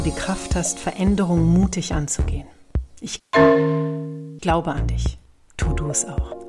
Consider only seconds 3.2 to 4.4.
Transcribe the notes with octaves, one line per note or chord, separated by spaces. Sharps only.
D#3 C#4 A#4 E5 C6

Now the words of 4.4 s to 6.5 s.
glaube an dich. Tu du es auch.